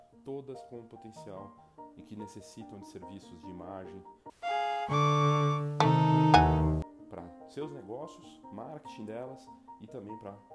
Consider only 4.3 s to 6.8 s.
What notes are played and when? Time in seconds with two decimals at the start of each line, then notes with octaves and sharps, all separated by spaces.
4.43 G#4 F5
4.89 D3 C#6 D6
5.80 C3 D#3 A3 D#4 A4
6.34 D#2 E3 F#5 G#5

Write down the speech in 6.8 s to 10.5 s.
para seus negócios, marketing delas e também para